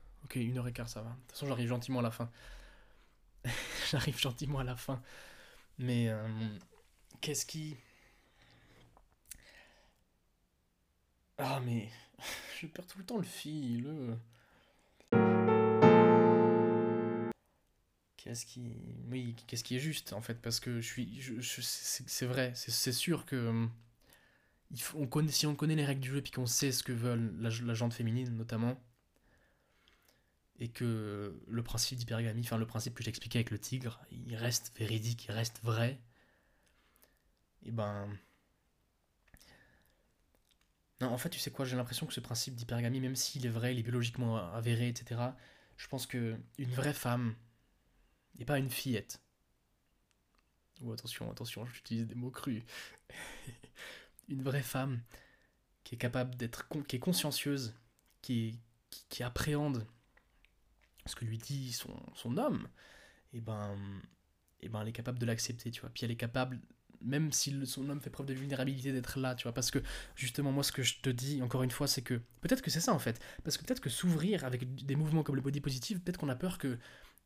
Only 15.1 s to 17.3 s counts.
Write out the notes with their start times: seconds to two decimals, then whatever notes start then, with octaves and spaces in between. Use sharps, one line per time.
15.12 A2 F#3 A#4
15.48 A4
15.82 A#2 F3 G#3 A4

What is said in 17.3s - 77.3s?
Qu'est-ce qui. Oui, qu'est-ce qui est juste en fait Parce que je suis. Je, c'est vrai, c'est sûr que si on connaît les règles du jeu et qu'on sait ce que veulent la, la jante féminine notamment, et que le principe d'hypergamie, enfin le principe que j'expliquais avec le tigre, il reste véridique, il reste vrai, et ben... Non, en fait, tu sais quoi, j'ai l'impression que ce principe d'hypergamie, même s'il est vrai, il est biologiquement avéré, etc., je pense que une vraie femme, et pas une fillette, ou attention, attention, j'utilise des mots crus, une vraie femme qui est capable d'être, qui est consciencieuse, qui, qui, appréhende ce que lui dit son, son homme, et ben, et ben elle est capable de l'accepter, tu vois. Puis elle est capable, même si son homme fait preuve de vulnérabilité, d'être là, tu vois. Parce que justement, moi, ce que je te dis, encore une fois, c'est que peut-être que c'est ça en fait. Parce que peut-être que s'ouvrir avec des mouvements comme le body positive, peut-être qu'on a peur que